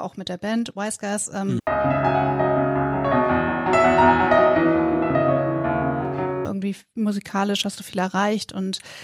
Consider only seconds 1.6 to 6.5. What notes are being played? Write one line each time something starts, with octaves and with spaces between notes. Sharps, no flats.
C#2 D#5
C#3
E5
F#3 G#5
F#5
C#3
F#3 D#5
C#3
C#2
F#3
C#5
B2 D#5
E2
F#3
F#3
E5
E2 F#5
E2 A#5
G#5
F#3
D#5
F#3
E3 D#5
D#2
E3
E5
C#3
D#5
C#3 C#5
E3
D#2
C#3
F#3
F#3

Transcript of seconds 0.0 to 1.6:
auch mit der Band Wise Guys, ähm, mhm.